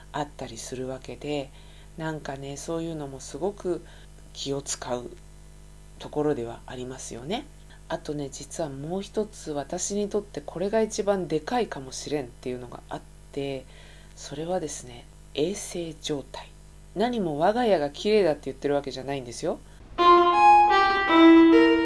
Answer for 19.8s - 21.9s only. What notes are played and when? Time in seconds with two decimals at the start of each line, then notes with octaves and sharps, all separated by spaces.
19.98 F4
20.33 G#5
20.70 G4
21.07 E4
21.52 A#4